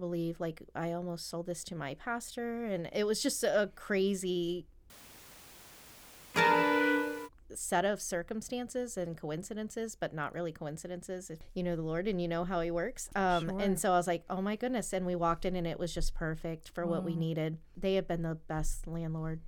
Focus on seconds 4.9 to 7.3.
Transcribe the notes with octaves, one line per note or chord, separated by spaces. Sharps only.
D4 G#4 A#4 B4 A5